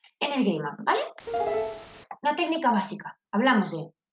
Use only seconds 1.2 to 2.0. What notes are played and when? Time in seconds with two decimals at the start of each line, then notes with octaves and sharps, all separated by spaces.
1.27 A#4
1.34 F5
1.40 G#4
1.47 E5
1.53 A4